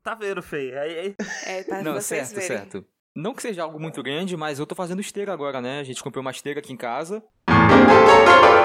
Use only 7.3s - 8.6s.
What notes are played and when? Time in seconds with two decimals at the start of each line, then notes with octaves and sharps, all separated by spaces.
7.48 E2 A2
7.69 G#3 A#3 C4 D4 D#4 G4
7.88 G4 A4 C5 F5 G#5
8.06 A4 C#5 A#5
8.26 F4 C5 C#5 F5
8.43 A4 B4 D5 G5